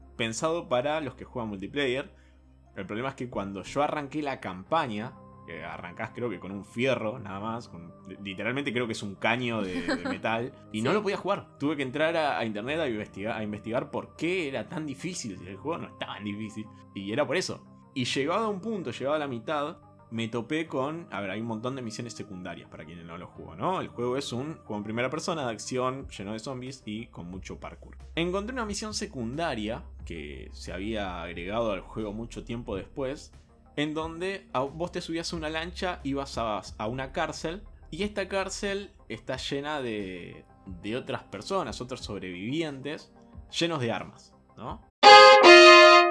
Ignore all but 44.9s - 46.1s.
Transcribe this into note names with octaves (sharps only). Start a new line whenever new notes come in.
G#4 C5
F4 D#5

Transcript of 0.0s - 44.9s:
Pensado para los que juegan multiplayer. El problema es que cuando yo arranqué la campaña, que arrancás creo que con un fierro nada más, literalmente creo que es un caño de, metal, y no lo podía jugar. Tuve que entrar a, internet a investigar, a investigar por qué era tan difícil, si el juego no estaba tan difícil, y era por eso. Y llegado a un punto, llegado a la mitad, me topé con. A ver, hay un montón de misiones secundarias para quienes no lo jugó, ¿no? El juego es un juego en primera persona de acción, lleno de zombies y con mucho parkour. Encontré una misión secundaria que se había agregado al juego mucho tiempo después, en donde vos te subías a una lancha, ibas a, a una cárcel, y esta cárcel está llena de, otras personas, otros sobrevivientes, llenos de armas, ¿no?